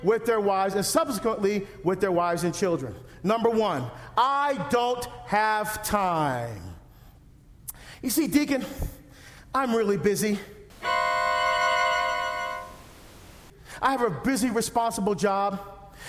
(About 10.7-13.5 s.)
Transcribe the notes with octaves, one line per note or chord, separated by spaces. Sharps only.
C5 D#5 F5 B5 C#6 F#6